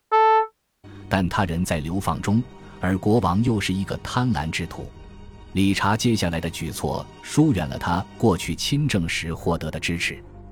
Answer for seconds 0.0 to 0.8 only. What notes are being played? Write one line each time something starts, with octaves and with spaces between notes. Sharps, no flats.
A4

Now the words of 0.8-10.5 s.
但他人在流放中，而国王又是一个贪婪之徒。理查接下来的举措疏远了他过去亲政时获得的支持。